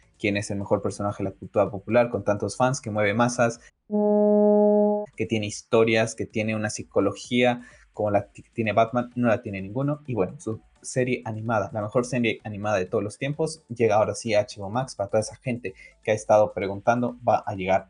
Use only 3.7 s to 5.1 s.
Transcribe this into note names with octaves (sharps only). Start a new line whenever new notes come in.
G#3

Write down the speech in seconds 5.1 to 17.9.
que tiene historias, que tiene una psicología como la tiene Batman, no la tiene ninguno. Y bueno, su serie animada, la mejor serie animada de todos los tiempos, llega ahora sí a HBO Max para toda esa gente que ha estado preguntando, va a llegar